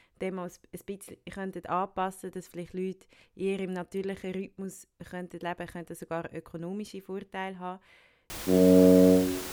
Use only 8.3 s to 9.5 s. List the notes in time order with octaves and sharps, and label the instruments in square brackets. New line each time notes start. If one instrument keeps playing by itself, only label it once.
[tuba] F#2